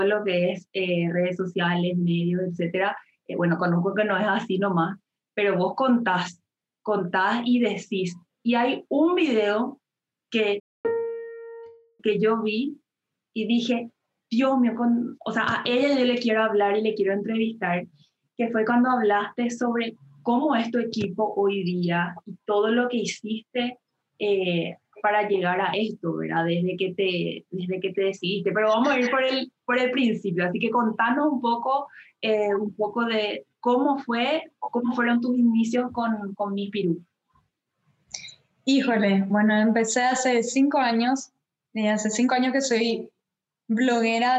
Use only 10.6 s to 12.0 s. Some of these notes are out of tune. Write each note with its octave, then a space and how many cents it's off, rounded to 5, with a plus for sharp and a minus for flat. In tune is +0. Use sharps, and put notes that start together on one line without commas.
A#4 -20